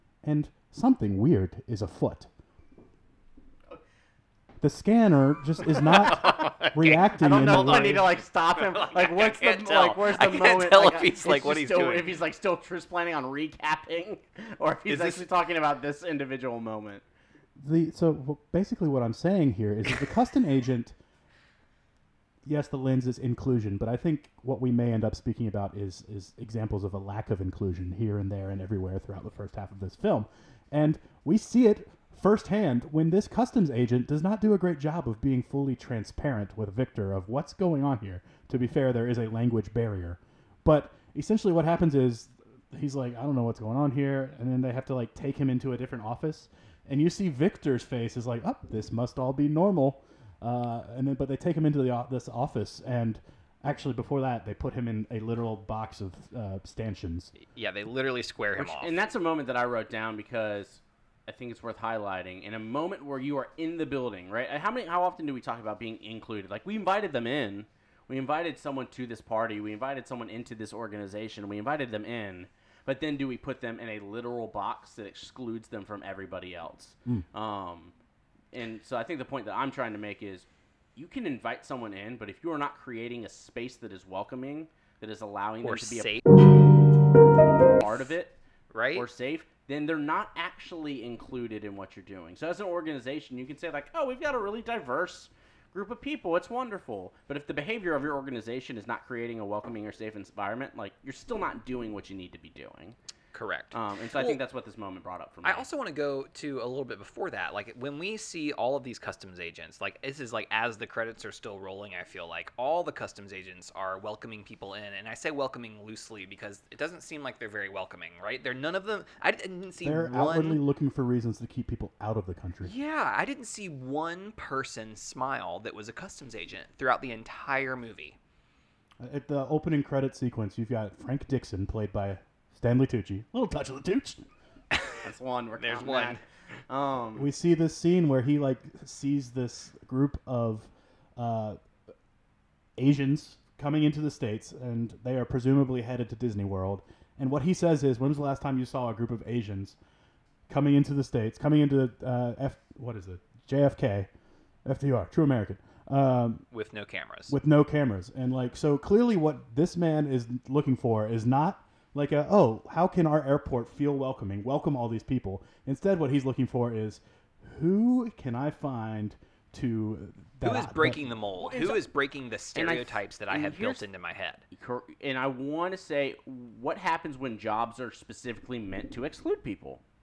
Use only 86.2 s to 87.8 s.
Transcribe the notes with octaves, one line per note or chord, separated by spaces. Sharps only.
G2 D3 F#3 A#4
A#4
D#5
C5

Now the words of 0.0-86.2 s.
and something weird is afoot. The scanner just is not reacting I don't in know the if I way. need to like stop him. Like, Like, I what's the can't tell. like? Where's I the can't moment? tell like, if he's, it's like, what just he's still, doing. If he's like still just planning on recapping, or if he's Is this- actually talking about this individual moment. the so w- basically what I'm saying here is that the custom agent yes the lens is inclusion but I think what we may end up speaking about is is examples of a lack of inclusion here and there and everywhere throughout the first half of this film. And we see it firsthand when this customs agent does not do a great job of being fully transparent with Victor of what's going on here. To be fair there is a language barrier. But essentially what happens is he's like, I don't know what's going on here, and then they have to like take him into a different office, and you see Victor's face is like, oh, this must all be normal, uh, and then but they take him into the this office, and actually before that they put him in a literal box of uh, stanchions. Yeah, they literally square him Which- off. and that's a moment that I wrote down because I think it's worth highlighting. In a moment where you are in the building, right? How many? How often do we talk about being included? Like we invited them in. We invited someone to this party. We invited someone into this organization. We invited them in. But then do we put them in a literal box that excludes them from everybody else? Um, and so I think the point that I'm trying to make is you can invite someone in, but if you are not creating a space that is welcoming, that is allowing Or them to be safe.